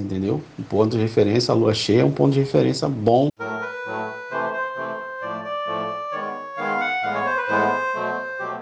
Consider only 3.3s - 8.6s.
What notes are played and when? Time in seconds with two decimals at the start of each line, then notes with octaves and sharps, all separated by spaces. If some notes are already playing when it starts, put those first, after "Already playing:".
3.39 A2 F#3 A3 A#4
3.62 B4
3.85 A2 F#3 A3
4.30 C3 E3 A3 C5
4.54 C5
4.76 C3 E3 A3
5.21 A2 F3 A3 D5
5.44 D5
5.67 A2 F3 A3
6.12 D#3 G#3 B3 C#5
6.57 D#3 G#3 B3 F5
6.81 F#5
7.02 A2 E3 G#3 B3 F5
7.14 C#5
7.26 C5
7.38 B4
7.48 A2 E3 G#3 B3 C5
7.94 B2 F#3 A3
8.39 B2 F#3 A3 G4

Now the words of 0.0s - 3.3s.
entendeu? Um ponto de referência, a lua cheia é um ponto de referência bom